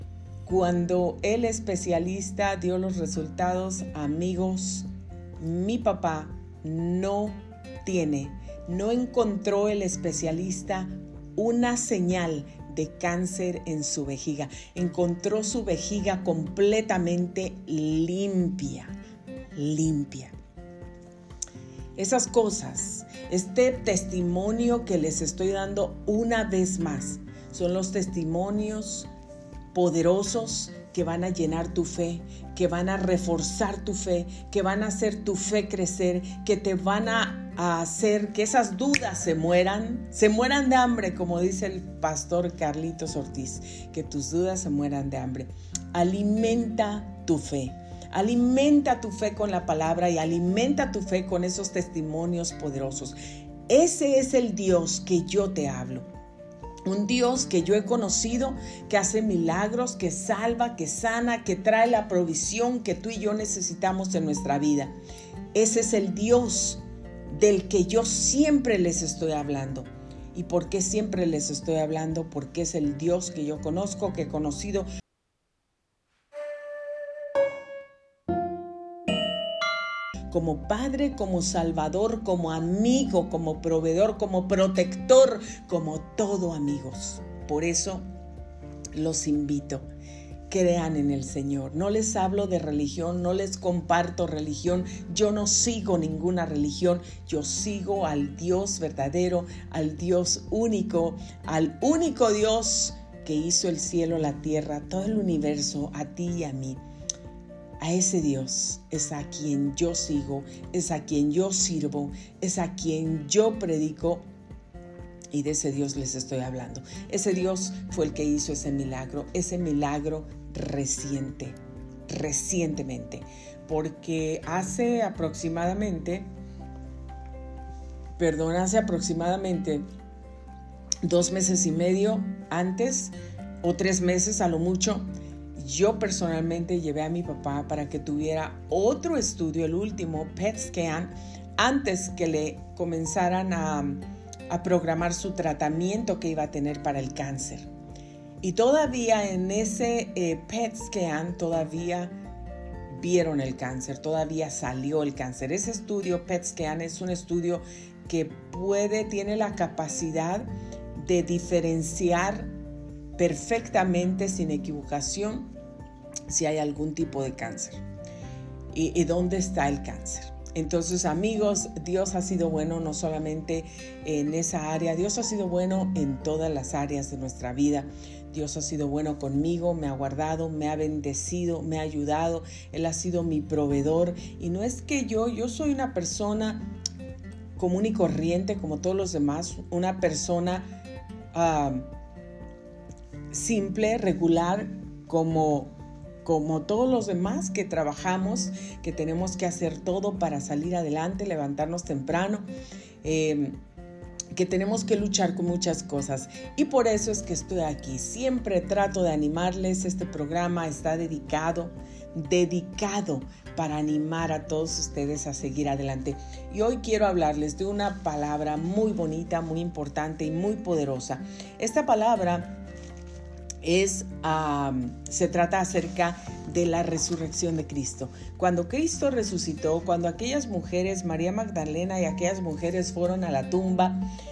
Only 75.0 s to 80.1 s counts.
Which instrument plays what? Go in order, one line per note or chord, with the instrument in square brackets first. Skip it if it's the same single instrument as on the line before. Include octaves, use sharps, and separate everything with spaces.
[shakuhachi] D5
[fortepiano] C#5
[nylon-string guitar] F4
[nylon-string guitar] D#5 E5 [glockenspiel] D#7 F7 F#7
[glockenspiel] D6 F6 C7